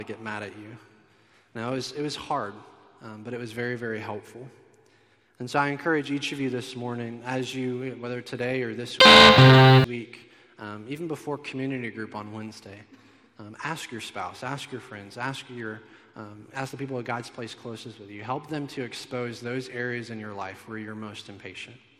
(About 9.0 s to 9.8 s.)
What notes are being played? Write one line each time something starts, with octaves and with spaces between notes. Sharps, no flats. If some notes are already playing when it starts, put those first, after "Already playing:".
A3 C5
C3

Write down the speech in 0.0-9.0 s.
get mad at you. Now, it was, it was hard, um, but it was very, very helpful. And so I encourage each of you this morning, as you, whether today or this